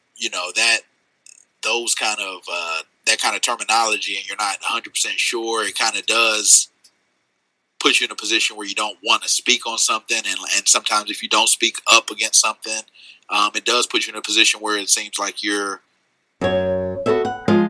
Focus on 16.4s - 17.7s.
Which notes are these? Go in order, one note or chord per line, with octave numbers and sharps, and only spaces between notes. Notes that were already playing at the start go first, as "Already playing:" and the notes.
F#2 C#5
B3 F#4 A4 C#5 E5
F#5
F3 G#3 F4 D#5 F5